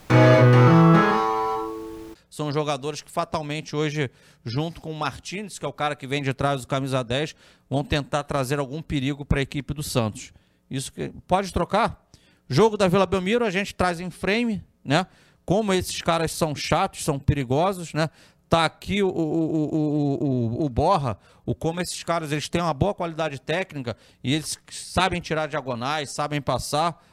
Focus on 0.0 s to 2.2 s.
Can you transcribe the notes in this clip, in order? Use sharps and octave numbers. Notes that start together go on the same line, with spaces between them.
G#2 B2
B2
A2
E3
A2 G#3